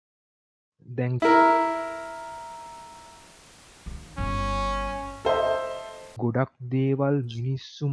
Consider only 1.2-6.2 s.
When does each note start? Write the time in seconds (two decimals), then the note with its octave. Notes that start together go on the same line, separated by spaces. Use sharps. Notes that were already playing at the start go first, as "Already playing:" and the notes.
1.22 E4 A#4
3.86 D#2
4.18 G1 C#4
5.25 A4 C5 D#5 E5